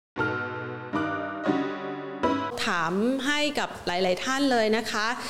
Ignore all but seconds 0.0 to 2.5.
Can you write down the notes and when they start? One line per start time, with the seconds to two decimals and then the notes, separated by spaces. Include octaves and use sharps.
0.16 G#2 B2 A4 F6
0.93 G2 D#3 D#4 D6 F#6
1.44 D3 G3 C#4 F#4 D#5
2.23 G#2 C#4 E4 B4 B5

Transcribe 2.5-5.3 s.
ถามให้กับหลาย ๆ ท่านเลยนะคะ